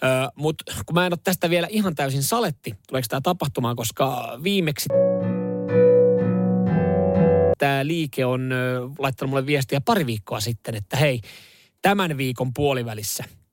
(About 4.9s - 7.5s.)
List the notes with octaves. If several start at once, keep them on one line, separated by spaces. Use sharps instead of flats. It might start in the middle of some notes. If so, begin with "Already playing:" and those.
Already playing: A#2 F#3 B3 D4 C#5
A#2 F#3 B3 D4
A#2 F#3 B3 D4 B4 D5
A#2 F#3 B3 D4
F#2 E3 G3 C#4
F#2 E3 G3 C#4